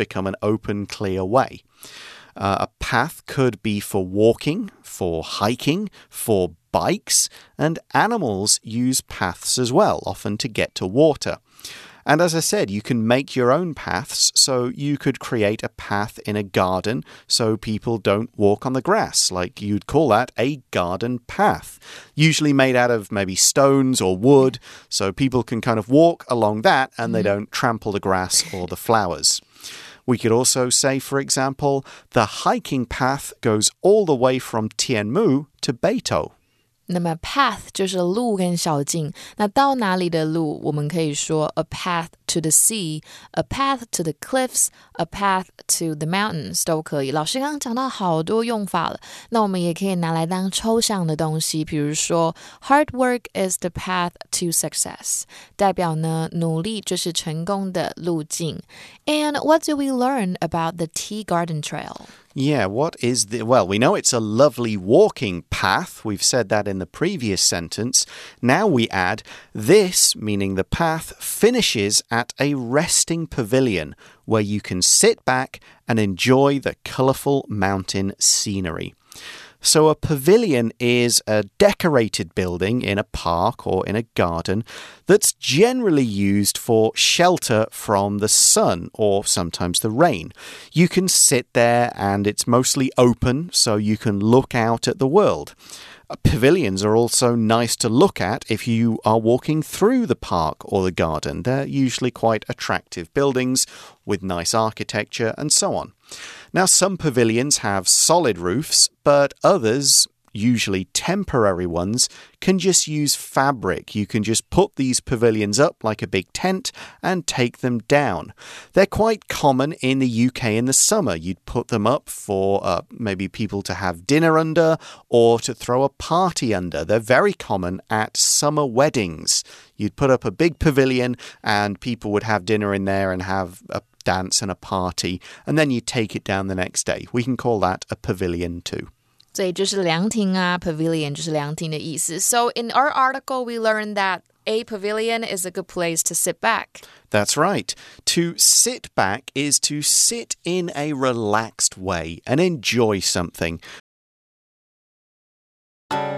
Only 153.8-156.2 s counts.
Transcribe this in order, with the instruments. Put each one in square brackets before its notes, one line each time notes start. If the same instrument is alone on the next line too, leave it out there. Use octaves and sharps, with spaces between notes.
[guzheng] C#3 G3 [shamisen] F#4 A4